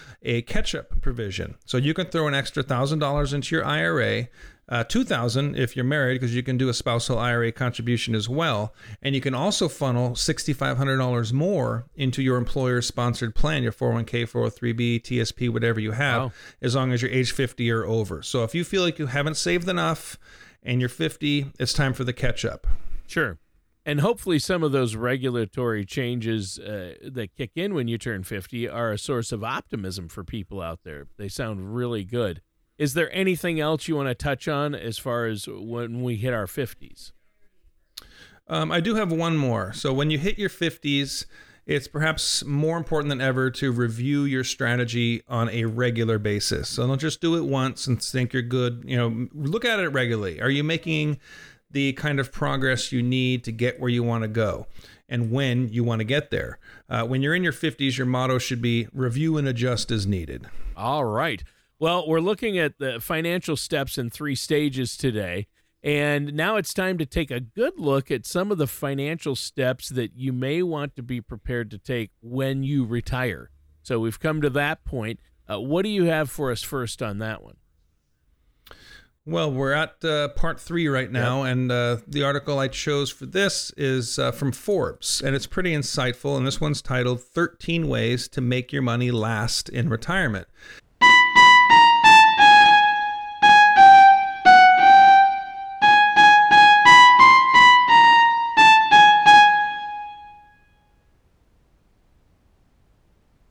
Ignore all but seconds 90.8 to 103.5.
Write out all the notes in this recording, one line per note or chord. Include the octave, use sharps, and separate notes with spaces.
B5
B5
A#5
A5
G#5
G#5
G5
F#5
G5
G#5
G#5
G#5
B5
C6
B5
A#5
A5
G#5
G#5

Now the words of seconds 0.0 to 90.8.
a catch up provision. So you can throw an extra $1,000 into your IRA, uh, 2000 if you're married because you can do a spousal IRA contribution as well, and you can also funnel $6500 more into your employer sponsored plan, your 401k, 403b, TSP, whatever you have, wow. as long as you're age 50 or over. So if you feel like you haven't saved enough, and you're 50, it's time for the catch up. Sure. And hopefully, some of those regulatory changes uh, that kick in when you turn 50 are a source of optimism for people out there. They sound really good. Is there anything else you want to touch on as far as when we hit our 50s? Um, I do have one more. So, when you hit your 50s, it's perhaps more important than ever to review your strategy on a regular basis. So don't just do it once and think you're good. You know, look at it regularly. Are you making the kind of progress you need to get where you want to go and when you want to get there? Uh, when you're in your 50s, your motto should be review and adjust as needed. All right. Well, we're looking at the financial steps in three stages today. And now it's time to take a good look at some of the financial steps that you may want to be prepared to take when you retire. So we've come to that point. Uh, what do you have for us first on that one? Well, we're at uh, part three right now, yep. and uh, the article I chose for this is uh, from Forbes, and it's pretty insightful. And this one's titled 13 Ways to Make Your Money Last in Retirement.